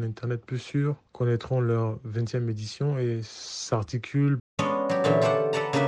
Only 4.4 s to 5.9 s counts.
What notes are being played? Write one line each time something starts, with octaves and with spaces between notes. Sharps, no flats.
G#3 B3 C#4 D4 C#5 D#5
F#3 G4
A#2 D3 E3 C#4 E5
F4 G4 A4 C5 D5 F#5
A4 B4 D5 F#5 A5 A#5
C#3 A#3 D4 A#4 B4 E5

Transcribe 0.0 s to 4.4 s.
Internet plus sûr connaîtront leur 20e édition et s'articulent